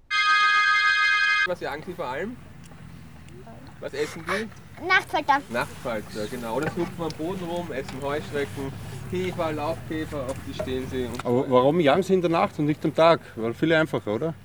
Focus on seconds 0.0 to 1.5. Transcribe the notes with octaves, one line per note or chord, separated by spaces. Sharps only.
D#6 G6 G#6 C7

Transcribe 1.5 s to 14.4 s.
Was jagen sie vor allem? Was essen die? Nachtfalter. Nachtfalter, genau. Oder sie hupfen am Boden rum, essen Heuschrecken, Käfer, Laufkäfer, auf die stehen sie. Und Aber warum jagen sie in der Nacht und nicht am Tag? Weil viel einfacher, oder?